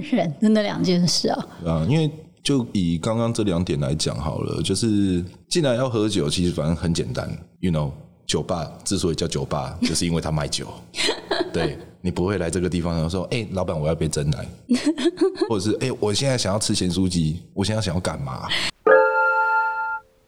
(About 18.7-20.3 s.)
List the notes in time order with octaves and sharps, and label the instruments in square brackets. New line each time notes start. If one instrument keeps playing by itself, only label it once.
[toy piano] A4 C5 D5 [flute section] A5 F6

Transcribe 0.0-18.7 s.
人的那两件事啊？啊，因为就以刚刚这两点来讲好了，就是进来要喝酒，其实反正很简单，you know，酒吧之所以叫酒吧，就是因为他卖酒，对。你不会来这个地方，然后说：“哎，老板，我要杯真奶，或者是哎，我现在想要吃咸酥鸡，我现在想要干嘛？”